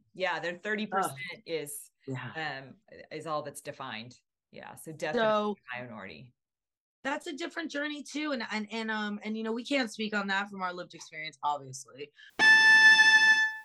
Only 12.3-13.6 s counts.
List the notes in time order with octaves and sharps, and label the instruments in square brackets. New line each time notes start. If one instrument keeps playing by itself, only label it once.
[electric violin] A5